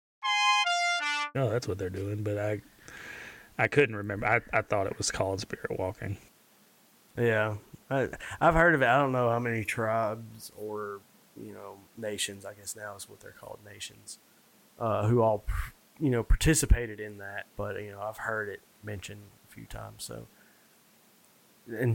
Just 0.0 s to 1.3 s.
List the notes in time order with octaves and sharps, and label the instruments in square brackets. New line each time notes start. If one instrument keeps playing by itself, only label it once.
[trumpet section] G#5 C6
F5
D4